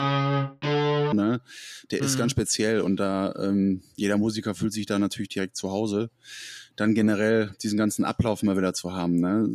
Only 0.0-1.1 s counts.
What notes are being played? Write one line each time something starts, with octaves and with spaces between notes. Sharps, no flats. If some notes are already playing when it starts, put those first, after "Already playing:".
Already playing: C#3
D3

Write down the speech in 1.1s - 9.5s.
ne? Der mhm. ist ganz speziell und da ähm, jeder Musiker fühlt sich da natürlich direkt zu Hause. Dann generell diesen ganzen Ablauf mal wieder zu haben, ne?